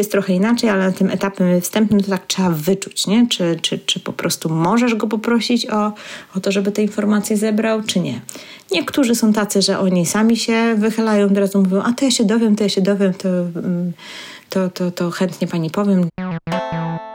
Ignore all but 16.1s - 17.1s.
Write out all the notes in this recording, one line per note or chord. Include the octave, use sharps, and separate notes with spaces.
F#3
E3
E3
F#3 A3 C4
E3